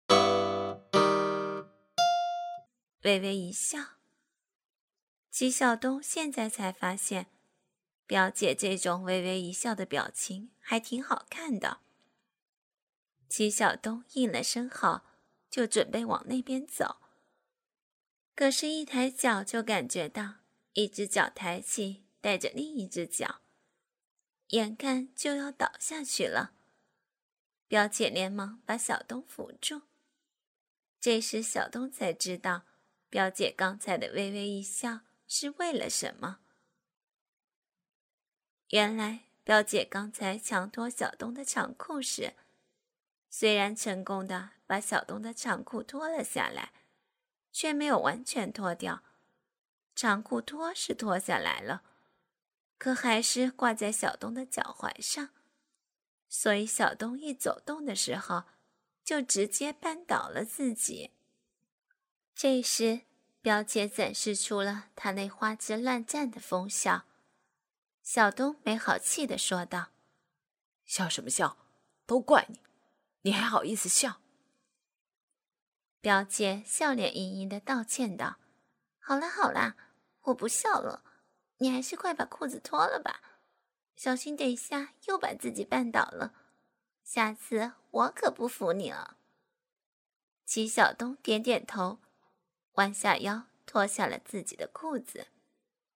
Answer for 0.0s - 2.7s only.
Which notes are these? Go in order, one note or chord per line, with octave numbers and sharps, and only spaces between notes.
G2 B3 E4 C#6
D#3 G3
F5